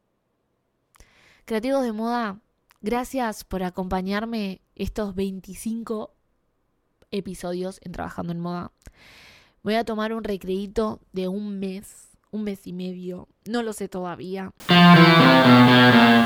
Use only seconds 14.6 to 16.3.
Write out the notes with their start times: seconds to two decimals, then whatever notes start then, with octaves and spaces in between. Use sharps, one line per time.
14.70 F3
14.96 E3
15.20 C3
15.44 B2
15.68 B2
15.92 A#2